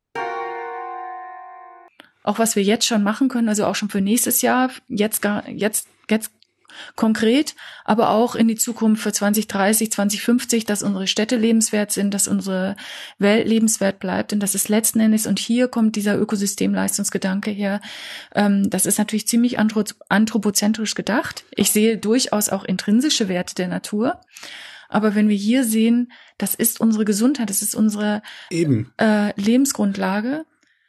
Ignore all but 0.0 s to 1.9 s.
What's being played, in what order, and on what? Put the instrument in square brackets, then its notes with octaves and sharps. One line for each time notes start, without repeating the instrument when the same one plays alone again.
[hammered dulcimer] F4 F#4 G5 [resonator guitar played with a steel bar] A#4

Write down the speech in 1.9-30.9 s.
auch was wir jetzt schon machen können, also auch schon für nächstes Jahr, jetzt gar, jetzt, jetzt konkret, aber auch in die Zukunft für 2030, 2050, dass unsere Städte lebenswert sind, dass unsere Welt lebenswert bleibt und dass es letzten Endes, und hier kommt dieser Ökosystemleistungsgedanke her, ähm, das ist natürlich ziemlich anthropozentrisch gedacht. Ich sehe durchaus auch intrinsische Werte der Natur. Aber wenn wir hier sehen, das ist unsere Gesundheit, das ist unsere Eben. Äh, Lebensgrundlage.